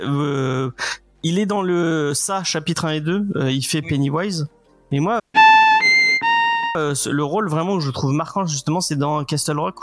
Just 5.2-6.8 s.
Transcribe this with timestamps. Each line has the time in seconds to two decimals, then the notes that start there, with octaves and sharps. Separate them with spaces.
5.35 A5
5.82 C7
6.24 A#5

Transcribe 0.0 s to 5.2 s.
euh, il est dans le ça chapitre 1 et 2. euh, il fait. Pennywise. Et moi,